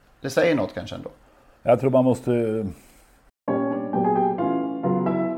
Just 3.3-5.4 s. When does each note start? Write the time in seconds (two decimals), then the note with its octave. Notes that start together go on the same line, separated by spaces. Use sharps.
3.48 A#2 G3 B3 C#4 C#5
3.71 D4 D5
3.93 A#2 F#3 B3 G4 G5
4.04 G#4 G#5
4.15 G4 G5
4.38 E3 A3 C#4 F4 F5
4.83 C#3 F#3 B3 F4 F5
5.06 E4 E5